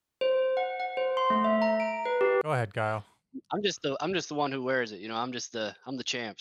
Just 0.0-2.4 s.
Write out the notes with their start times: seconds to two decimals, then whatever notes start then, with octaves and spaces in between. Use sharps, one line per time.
0.21 C5
0.57 F#5
0.80 F#5
0.97 C5
1.17 C6
1.30 A3
1.44 E5
1.62 A#5
1.80 D7
2.05 B4
2.21 G4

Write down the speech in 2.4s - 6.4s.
Go ahead, Kyle. I'm just the I'm just the one who wears it. You know, I'm just the I'm the champ.